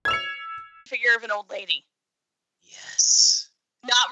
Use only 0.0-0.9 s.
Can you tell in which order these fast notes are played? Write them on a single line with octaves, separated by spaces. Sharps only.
G#6 E6 F7 C#7